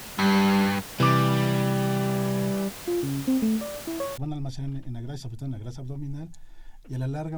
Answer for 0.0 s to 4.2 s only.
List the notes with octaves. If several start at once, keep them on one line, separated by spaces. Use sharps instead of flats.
G2 G3
C3 E3 G3 D6
F4
C#3
C4
A3
D5
E4
C#5